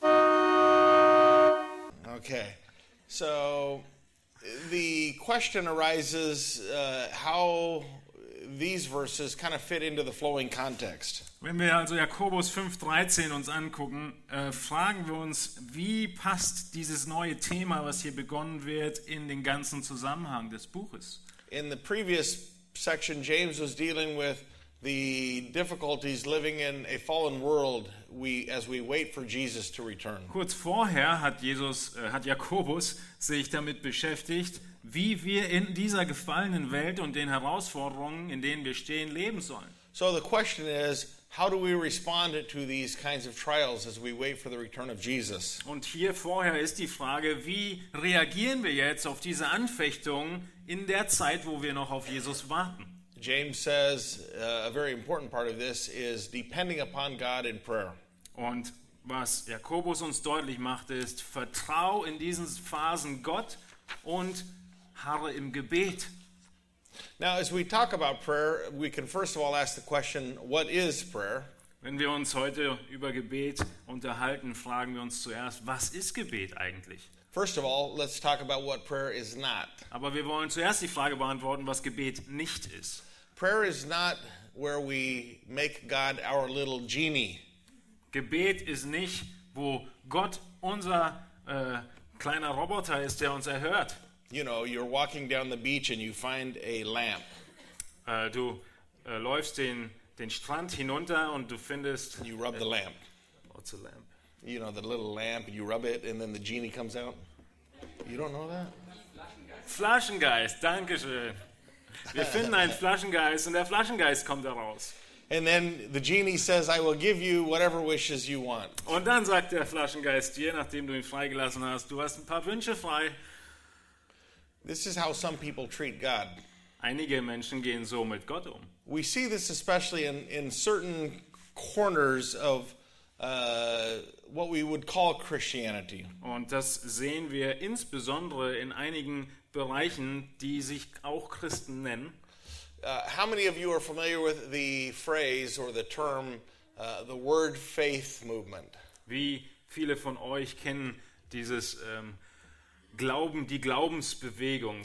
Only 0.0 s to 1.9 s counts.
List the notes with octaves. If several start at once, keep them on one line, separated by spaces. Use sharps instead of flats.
D#4 F#4 D#5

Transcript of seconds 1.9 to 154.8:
okay, so the question arises uh, how these verses kind of fit into the flowing context. Wenn wir also Jakobus 5,13 uns angucken, äh, fragen wir uns, wie passt dieses neue Thema, was hier begonnen wird, in den ganzen Zusammenhang des Buches? In the previous section, James was dealing with the difficulties living in a fallen world we, as we wait for Jesus to return. Kurz vorher hat, Jesus, äh, hat Jakobus sich damit beschäftigt, wie wir in dieser gefallenen Welt und den Herausforderungen, in denen wir stehen, leben sollen. So the question is, how do we respond to these kinds of trials as we wait for the return of Jesus? Und hier vorher ist die Frage, wie reagieren wir jetzt auf diese Anfechtungen in der Zeit, wo wir noch auf Jesus warten? James says uh, a very important part of this is depending upon God in prayer. Und was Jakobus uns deutlich macht, ist, vertrau in diesen Phasen Gott und harre im Gebet. Now, as we talk about prayer, we can first of all ask the question, what is prayer? Wenn wir uns heute über Gebet unterhalten, fragen wir uns zuerst, was ist Gebet eigentlich? First of all, let's talk about what prayer is not. Aber wir wollen zuerst die Frage beantworten, was Gebet nicht ist. Prayer is not where we make God our little genie. Gebet ist nicht, wo Gott unser äh, kleiner Roboter ist, der uns erhört. You know, you're walking down the beach and you find a lamp. Äh, du äh, läufst den, den Strand hinunter und du findest You rub the lamp. What's a lamp? You know, the little lamp, and you rub it, and then the genie comes out. You don't know that? Flaschengeist, Dankeschön. Wir finden einen Flaschengeist und der Flaschengeist kommt heraus. And then the genie says, I will give you whatever wishes you want. Und dann sagt der Flaschengeist dir, nachdem du ihn freigelassen hast, du hast ein paar Wünsche frei. This is how some people treat God. Einige Menschen gehen so mit Gott um. We see this especially in, in certain corners of uh, what we would call Christianity. Und das sehen wir insbesondere in einigen Bereichen, die sich auch Christen nennen. Uh, how many of you are familiar with the phrase or the term, uh, the word faith movement? Wie viele von euch kennen dieses ähm, Glauben, die Glaubensbewegung?